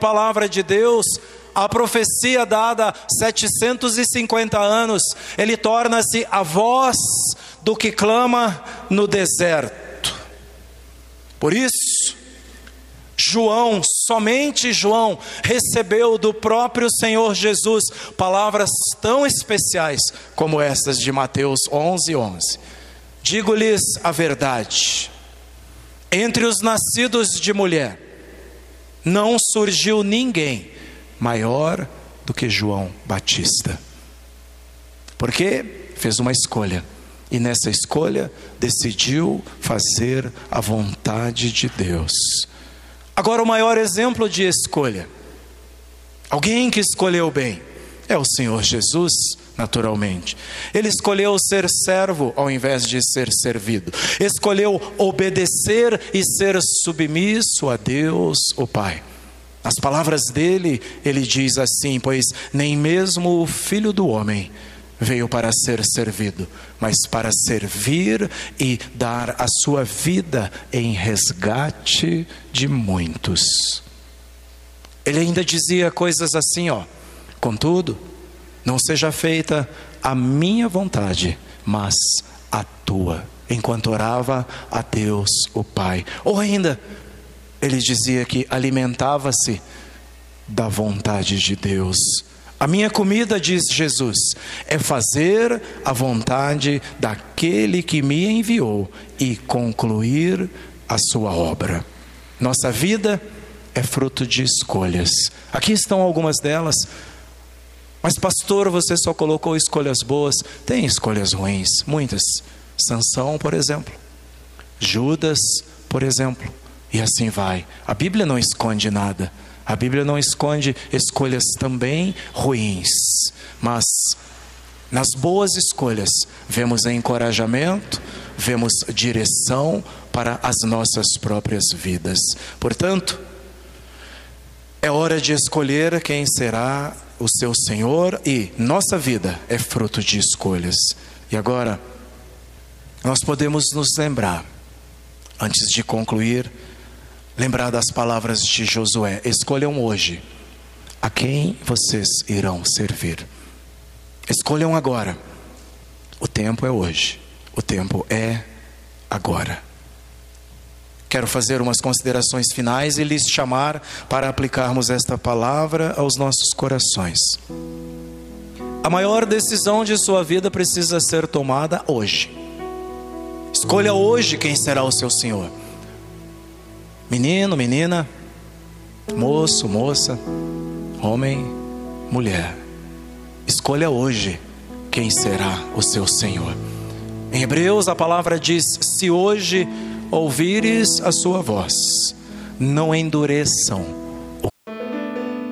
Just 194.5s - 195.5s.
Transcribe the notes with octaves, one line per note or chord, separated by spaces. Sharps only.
A3
B3
D4
B3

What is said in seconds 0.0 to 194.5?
palavra de Deus a profecia dada 750 anos, ele torna-se a voz do que clama no deserto. Por isso, João, somente João, recebeu do próprio Senhor Jesus palavras tão especiais como estas de Mateus 11, 11. Digo-lhes a verdade: entre os nascidos de mulher, não surgiu ninguém maior do que João Batista. Porque fez uma escolha e nessa escolha decidiu fazer a vontade de Deus. Agora, o maior exemplo de escolha, alguém que escolheu bem, é o Senhor Jesus, naturalmente. Ele escolheu ser servo ao invés de ser servido, escolheu obedecer e ser submisso a Deus, o Pai. Nas palavras dele, ele diz assim: Pois nem mesmo o filho do homem veio para ser servido, mas para servir e dar a sua vida em resgate de muitos. Ele ainda dizia coisas assim, ó: Contudo, não seja feita a minha vontade, mas a tua. Enquanto orava a Deus, o Pai. Ou ainda, ele dizia que alimentava-se da vontade de Deus. A minha comida, diz Jesus, é fazer a vontade daquele que me enviou e concluir a sua obra. Nossa vida é fruto de escolhas. Aqui estão algumas delas. Mas, pastor, você só colocou escolhas boas. Tem escolhas ruins, muitas. Sansão, por exemplo. Judas, por exemplo. E assim vai. A Bíblia não esconde nada. A Bíblia não esconde escolhas também ruins. Mas nas boas escolhas vemos encorajamento, vemos direção para as nossas próprias vidas. Portanto, é hora de escolher quem será o seu Senhor e nossa vida é fruto de escolhas. E agora, nós podemos nos lembrar, antes de concluir, lembrar das palavras de Josué: escolham hoje a quem vocês irão servir. Escolham agora. O tempo é hoje. O tempo é agora. Quero fazer umas considerações finais e lhes chamar para aplicarmos esta palavra aos nossos corações. A maior decisão de sua vida precisa ser tomada hoje. Escolha hoje quem será o seu Senhor. Menino, menina, moço, moça, homem, mulher, escolha hoje quem será o seu Senhor. Em Hebreus a palavra diz: Se hoje ouvires a sua voz, não endureçam o